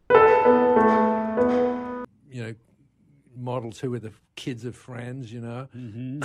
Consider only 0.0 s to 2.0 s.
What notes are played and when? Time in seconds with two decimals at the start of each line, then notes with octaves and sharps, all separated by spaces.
0.10 B4
0.15 A4
0.45 B3
0.76 A3
1.37 B3